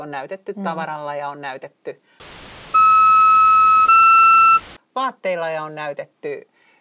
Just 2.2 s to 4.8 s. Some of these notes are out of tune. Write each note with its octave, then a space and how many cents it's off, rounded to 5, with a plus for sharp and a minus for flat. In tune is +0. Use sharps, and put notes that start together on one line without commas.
E6 -35
E6 +25